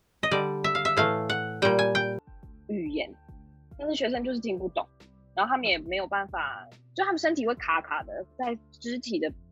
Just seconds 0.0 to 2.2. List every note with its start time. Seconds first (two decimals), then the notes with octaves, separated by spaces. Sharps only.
0.23 D#5
0.31 D3 G3 D5
0.64 E5
0.75 F5
0.85 E5
0.97 A2 E3 A3 F5
1.30 F#5
1.62 A#2 G3 G5
1.79 G#5
1.95 G5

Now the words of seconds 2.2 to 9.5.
语言，但是学生就是听不懂。然后他们也没有办法，就他们身体会卡卡的，在肢体的